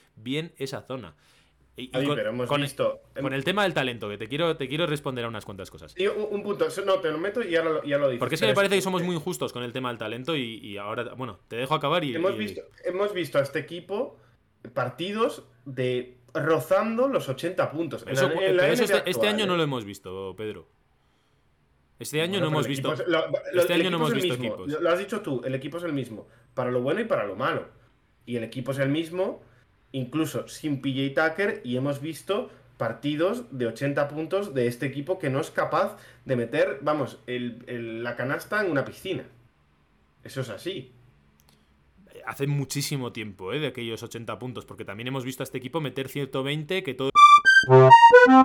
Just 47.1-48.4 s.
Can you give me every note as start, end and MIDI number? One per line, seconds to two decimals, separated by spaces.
47.16 47.38 86
47.46 47.63 91
47.69 47.88 48
47.90 48.10 82
48.13 48.26 71
48.28 48.41 60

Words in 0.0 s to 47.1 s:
bien esa zona. Y, y Javi, pero hemos con- visto- con el tema del talento, que te quiero, te quiero responder a unas cuantas cosas. Y un, un punto, no, te lo meto y ya lo, ya lo dices. Porque es que me parece que somos muy injustos con el tema del talento y, y ahora, bueno, te dejo acabar y... Hemos visto, hemos visto a este equipo partidos de rozando los 80 puntos. En Eso- la- en la pero eso NBA este, este año ¿eh? no lo hemos visto, Pedro. Este año Bueno, no hemos visto. es- lo- lo- este año no hemos visto mismo. equipos. Lo, lo has dicho tú, el equipo es el mismo. Para lo bueno y para lo malo. Y el equipo es el mismo, incluso sin PJ Tucker, y hemos visto partidos de 80 puntos de este equipo que no es capaz de meter, vamos, el- el- la canasta en una piscina. Eso es así. Hace muchísimo tiempo, ¿eh? De aquellos 80 puntos, porque también hemos visto a este equipo meter 120, que todo